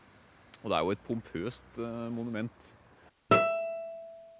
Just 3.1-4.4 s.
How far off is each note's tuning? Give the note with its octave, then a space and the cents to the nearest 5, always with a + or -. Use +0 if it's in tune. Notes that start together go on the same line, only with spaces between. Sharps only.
E5 +10